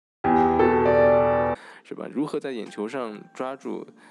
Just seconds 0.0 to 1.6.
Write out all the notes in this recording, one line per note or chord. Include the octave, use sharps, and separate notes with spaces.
E2 G4
B2 A4
D5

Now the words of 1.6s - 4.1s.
是吧？如何在眼球上抓住？